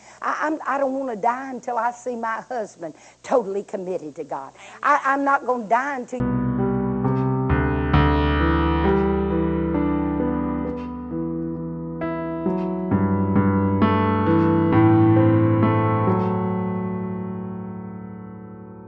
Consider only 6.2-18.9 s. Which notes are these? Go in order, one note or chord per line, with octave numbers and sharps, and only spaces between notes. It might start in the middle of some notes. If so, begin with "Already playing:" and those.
Already playing: C2 B2 B3
G3
C3
D2
D2
E3
G3
E3
D4
B3
B3
E3
E3
E4
F#3
G2
G2
A3
E3
A2
C4
A3
F#3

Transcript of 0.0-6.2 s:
I, I'm, I do not want to die until I see my husband totally committed to God. I, I'm not going to die until